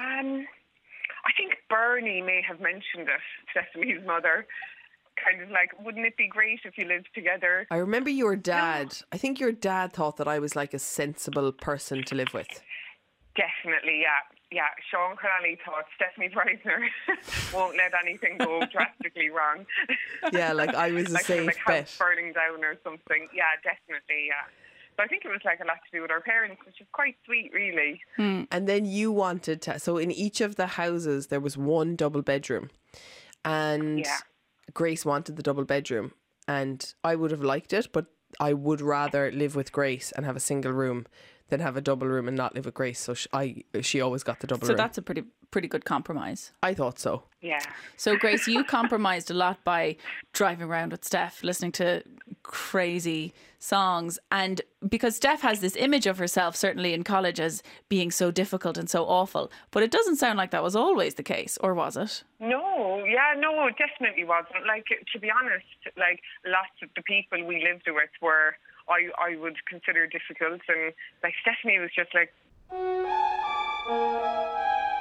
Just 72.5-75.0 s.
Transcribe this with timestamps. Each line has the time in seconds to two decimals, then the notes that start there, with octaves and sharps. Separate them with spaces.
72.70 F#4
73.07 G#5 A5
73.45 D6
73.87 A#3 G#5
74.21 E5 G#5
74.54 G5 G#5